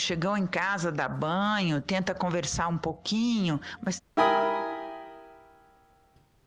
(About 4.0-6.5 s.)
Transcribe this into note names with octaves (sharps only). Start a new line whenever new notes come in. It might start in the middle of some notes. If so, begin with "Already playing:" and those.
E4 G4 A#4 G#5 B5 D#6